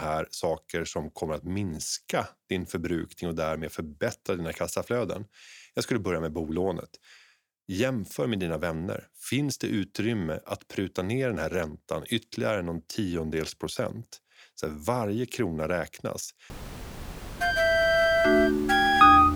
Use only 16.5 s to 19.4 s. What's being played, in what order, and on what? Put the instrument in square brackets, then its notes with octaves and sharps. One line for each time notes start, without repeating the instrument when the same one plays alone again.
[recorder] F5 [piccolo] G6
[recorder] E5
[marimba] A3 D4 F#4
[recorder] G5 [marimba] F6 [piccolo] G#6
[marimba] E2 D4 F#6 [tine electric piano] D#6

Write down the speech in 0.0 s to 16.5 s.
här saker som kommer att minska din förbrukning och därmed förbättra dina kassaflöden. Jag skulle börja med bolånet. Jämför med dina vänner. Finns det utrymme att pruta ner den här räntan ytterligare någon tiondels procent? Så varje krona räknas.